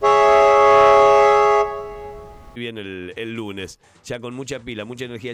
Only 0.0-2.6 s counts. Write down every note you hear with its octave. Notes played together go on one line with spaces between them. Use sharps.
G#4 C#5 E5